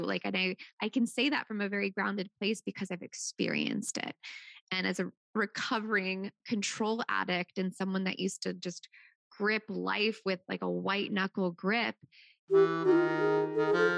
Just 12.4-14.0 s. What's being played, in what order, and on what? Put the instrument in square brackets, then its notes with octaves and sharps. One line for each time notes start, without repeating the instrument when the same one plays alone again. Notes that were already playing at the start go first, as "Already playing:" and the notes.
[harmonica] E3 [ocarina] G4
[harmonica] D#3 [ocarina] F#4
[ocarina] E4
F4
G#4
[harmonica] D#3 [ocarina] A4
[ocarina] G#4
[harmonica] F3
[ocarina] A4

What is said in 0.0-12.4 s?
Like and I I can say that from a very grounded place because I've experienced it. And as a recovering control addict and someone that used to just grip life with like a white knuckle grip,